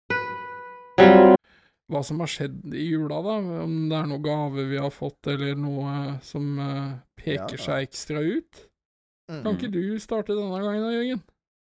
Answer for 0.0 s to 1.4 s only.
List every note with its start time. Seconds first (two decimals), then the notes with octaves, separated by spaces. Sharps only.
0.10 B4
0.98 F#3 G3 C4 F4